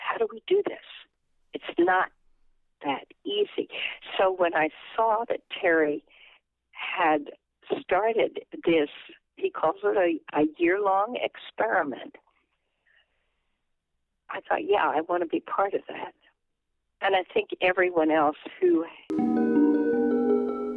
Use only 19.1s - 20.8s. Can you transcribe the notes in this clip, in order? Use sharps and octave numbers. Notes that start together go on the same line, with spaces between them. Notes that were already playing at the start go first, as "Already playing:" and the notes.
Already playing: D#4 G4
A#3
A#4
D4
A#4
B3
G#4
G#4
G#4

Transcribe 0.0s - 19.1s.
How do we do this? It's not that easy. So when I saw that Terry had started this, he calls it a, a year long experiment. I thought, yeah, I want to be part of that. And I think everyone else who